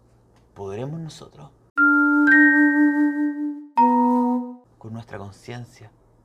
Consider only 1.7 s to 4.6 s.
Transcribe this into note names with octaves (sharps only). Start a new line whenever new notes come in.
D4 F6
G6 A#6
B3 A#5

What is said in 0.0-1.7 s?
¿Podremos nosotros,